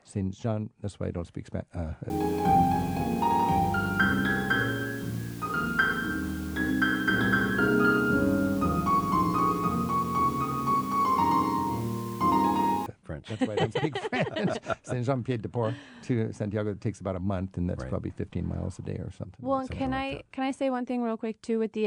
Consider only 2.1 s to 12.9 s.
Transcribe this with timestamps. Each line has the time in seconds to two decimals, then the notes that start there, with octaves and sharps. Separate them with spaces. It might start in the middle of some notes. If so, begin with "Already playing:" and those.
Already playing: F2 D#3 G#3 C4 D#4 G5
2.20 G#5
2.38 G#5
2.45 G1 F2 C3 F3 G5
2.71 G#5
2.96 G2 F3 A#3 G#5
3.22 A#5
3.30 G#5
3.39 A#5
3.48 G1 G2 F3 G5
3.74 F6
3.99 C2 C3 G3 C#4 G6
4.25 G#6
4.50 A#2 G#3 C#4 G4 A#4 G6
5.01 A#1 A#2 F3
5.42 D#6
5.53 G#1 G#2 F3 A#3 F6
5.79 G6
6.04 D#2 D#3 G3 C4
6.55 C3 D#3 G3 C4 G#6
6.82 G6
7.07 C2 A#2 G3 C4 G6
7.21 G#6
7.33 G6
7.58 C3 G3 A#3 D#4 G#4 F6
7.79 D#6
7.84 F6
8.09 G#1 G2 D#3 G#3 C#4
8.61 G#1 G2 F3 D#6
8.86 C#6
9.12 A#1 G#2 F3 C6
9.34 D#6
9.38 C#6
9.64 F2 C3 F3 A#3 D#6
9.89 C#6
10.15 C#2 C3 D#3 A#3 F4 C#6
10.40 D#6
10.66 G#2 G3 C4 G4 C#6
10.92 C#6
11.05 C6
11.18 F2 C3 D#3 G3 A#5
11.31 C6
11.69 A#2 G3 A#3 F4
12.20 G2 D#3 G3 C4 F4 C6
12.32 A#5
12.44 G#5
12.56 A#5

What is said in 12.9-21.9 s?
French. That's why I don't speak French. Saint Jean Pied de Port to Santiago it takes about a month, and that's right. probably 15 miles a day or something. Well, something can like I can I say one thing real quick too with the